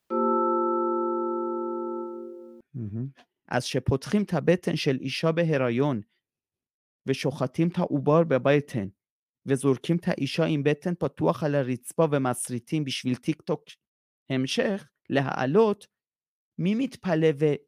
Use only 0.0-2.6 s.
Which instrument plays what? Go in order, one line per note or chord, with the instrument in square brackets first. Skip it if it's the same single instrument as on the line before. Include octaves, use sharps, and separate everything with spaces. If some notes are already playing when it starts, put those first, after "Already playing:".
[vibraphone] A#3 F4 G4 C5 A5 E6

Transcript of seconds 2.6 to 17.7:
מהמם. אז שפותחים את הבטן של אישה בהיריון, ושוחטים את העובר בבטן, וזורקים את האישה עם בטן פתוח על הרצפה ומסריטים בשביל טיק טוק המשך, להעלות, מי מתפלא